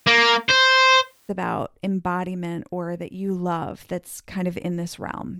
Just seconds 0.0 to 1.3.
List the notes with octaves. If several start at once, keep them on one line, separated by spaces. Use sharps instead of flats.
A#3
C5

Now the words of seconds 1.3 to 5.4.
about embodiment or that you love that's kind of in this realm